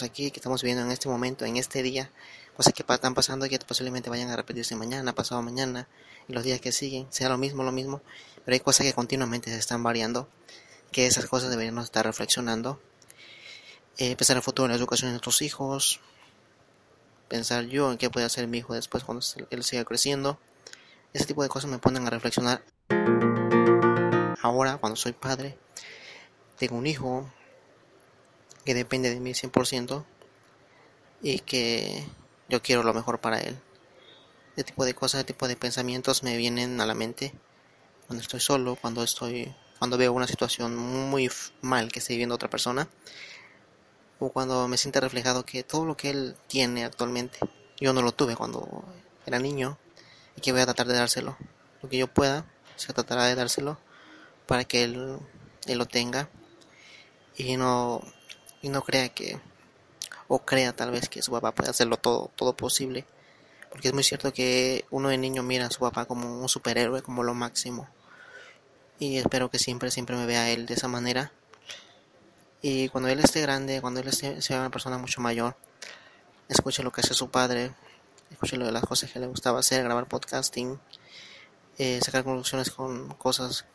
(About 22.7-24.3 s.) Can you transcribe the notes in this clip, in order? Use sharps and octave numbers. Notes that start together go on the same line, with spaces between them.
F3 G#3
A#2
A#2
F3
F3 A#3
A#2
A#2 D4
F3
F3 D#4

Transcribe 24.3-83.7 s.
ahora cuando soy padre. Tengo un hijo que depende de mí 100% y que yo quiero lo mejor para él. Ese tipo de cosas, ese tipo de pensamientos me vienen a la mente cuando estoy solo, cuando estoy cuando veo una situación muy mal que esté viviendo otra persona o cuando me siente reflejado que todo lo que él tiene actualmente yo no lo tuve cuando era niño y que voy a tratar de dárselo lo que yo pueda se tratará de dárselo para que él lo tenga y no y no crea que o crea tal vez que su papá puede hacerlo todo todo posible. Porque es muy cierto que uno de niño mira a su papá como un superhéroe como lo máximo. Y espero que siempre, siempre me vea él de esa manera. Y cuando él esté grande, cuando él esté, sea una persona mucho mayor, escuche lo que hace su padre, escuche lo de las cosas que le gustaba hacer, grabar podcasting, eh, sacar conclusiones con cosas